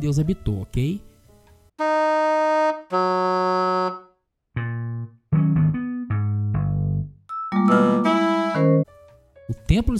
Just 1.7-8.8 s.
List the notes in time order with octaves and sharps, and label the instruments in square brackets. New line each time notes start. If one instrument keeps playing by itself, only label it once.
[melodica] D#4
F#3
[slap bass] A#2
D#3 F#3 G#3 C#4
G#1 D2 D#3 B3
B3
G#2
G1
[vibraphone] E6
[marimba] G3 G#3 [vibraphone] A#3 F4 D6
[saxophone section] B2 E3 [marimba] E6 F6
[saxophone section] E4 [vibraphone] G#5
[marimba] D#3 [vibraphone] C#4 A#4 C5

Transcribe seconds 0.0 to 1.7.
Deus habitou, ok?